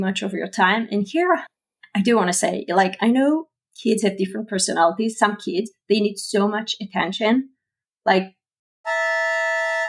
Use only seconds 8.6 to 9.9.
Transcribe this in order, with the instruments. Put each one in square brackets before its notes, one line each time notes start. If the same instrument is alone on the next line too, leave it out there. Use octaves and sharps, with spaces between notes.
[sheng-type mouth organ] E5 A5 A#5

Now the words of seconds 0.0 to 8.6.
much of your time, and here I do want to say, like, I know kids have different personalities. Some kids, they need so much attention. Like,